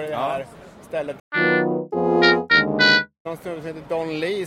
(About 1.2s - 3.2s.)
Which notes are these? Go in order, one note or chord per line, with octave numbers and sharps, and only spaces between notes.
D#3 F#3 B3 D4 F4 B4
F2 F3 B3 F4 G#4
A#4
D#2 D3 G#3 A#4
B4